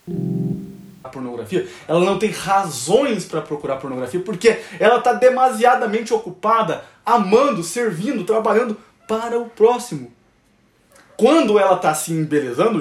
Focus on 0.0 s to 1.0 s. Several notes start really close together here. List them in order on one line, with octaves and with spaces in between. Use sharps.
F3 G3 D#3 C3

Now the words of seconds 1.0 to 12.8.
pornografia, ela não tem razões para procurar pornografia, porque ela está demasiadamente ocupada, amando, servindo, trabalhando para o próximo. Quando ela está se embelezando,